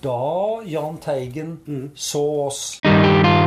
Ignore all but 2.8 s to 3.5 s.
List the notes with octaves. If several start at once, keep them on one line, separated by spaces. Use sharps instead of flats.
G2 D#3 G3 D#4
G4
F4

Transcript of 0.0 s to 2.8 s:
da Jahn Teigen så oss.